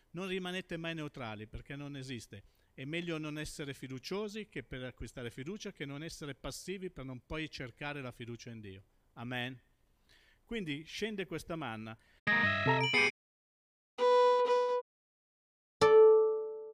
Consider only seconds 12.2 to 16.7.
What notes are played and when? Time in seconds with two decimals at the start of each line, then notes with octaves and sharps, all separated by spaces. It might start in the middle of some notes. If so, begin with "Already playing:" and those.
12.27 G#3 A#3 D#6 G#6 A#6
12.43 G2 D#5 E5
12.66 C3 A4 A#5
12.81 D7 F#7
12.94 B3 G4 G#4 C7 C#7 D#7
13.98 B4
14.46 B4
15.81 A4 D5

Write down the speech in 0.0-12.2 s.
Non rimanete mai neutrali perché non esiste. È meglio non essere fiduciosi che per acquistare fiducia, che non essere passivi per non poi cercare la fiducia in Dio. Amen. Quindi scende questa manna